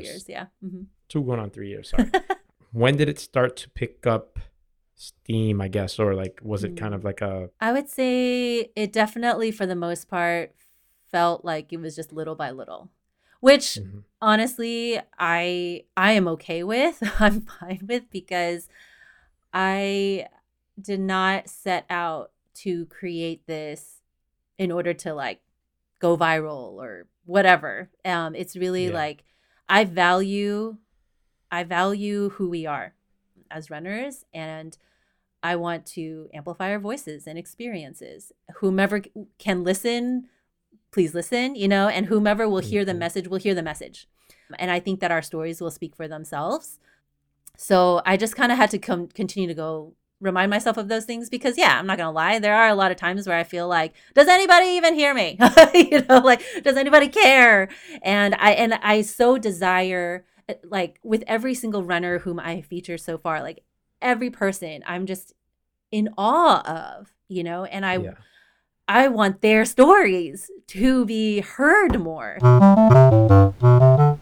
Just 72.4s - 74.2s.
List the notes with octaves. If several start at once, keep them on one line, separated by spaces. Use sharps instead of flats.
B2
G3
A3
B2
C3
A2
G2
B2
C3
D3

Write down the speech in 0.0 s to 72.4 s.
three years yeah mm-hmm. two going on three years sorry when did it start to pick up steam i guess or like was it kind of mm. like a i would say it definitely for the most part felt like it was just little by little which mm-hmm. honestly i i am okay with i'm fine with because i did not set out to create this in order to like go viral or whatever um it's really yeah. like i value i value who we are as runners and i want to amplify our voices and experiences whomever can listen please listen, you know, and whomever will hear the mm-hmm. message will hear the message. And I think that our stories will speak for themselves. So I just kind of had to come continue to go remind myself of those things because yeah, I'm not going to lie, there are a lot of times where I feel like does anybody even hear me? you know, like does anybody care? And I and I so desire like with every single runner whom I feature so far, like every person I'm just in awe of, you know, and I yeah. I want their stories to be heard more.